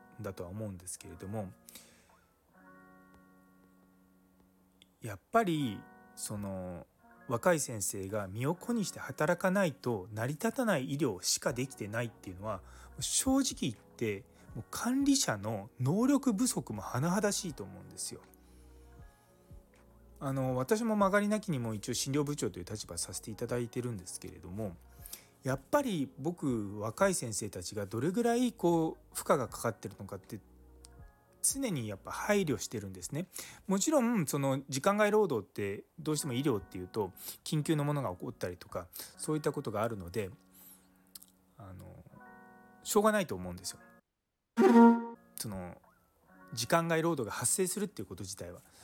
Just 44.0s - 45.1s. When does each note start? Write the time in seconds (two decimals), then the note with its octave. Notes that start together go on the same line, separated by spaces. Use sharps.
44.57 A#3
44.62 G4
44.67 B3
44.72 A#3